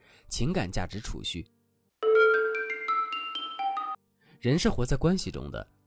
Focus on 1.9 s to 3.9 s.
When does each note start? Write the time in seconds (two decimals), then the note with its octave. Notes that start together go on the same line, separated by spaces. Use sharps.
2.03 A4
2.15 F6
2.34 G6
2.55 D7
2.70 C7
2.88 E6
3.13 F7
3.35 G7
3.59 G5
3.77 D#6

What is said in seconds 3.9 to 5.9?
人是活在关系中的，